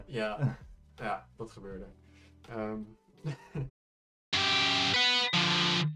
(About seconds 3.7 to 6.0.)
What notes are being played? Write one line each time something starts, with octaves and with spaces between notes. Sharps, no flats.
F#2 G4
B4 F#5
D3 F3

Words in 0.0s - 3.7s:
ja, ja, dat gebeurde. Ehm,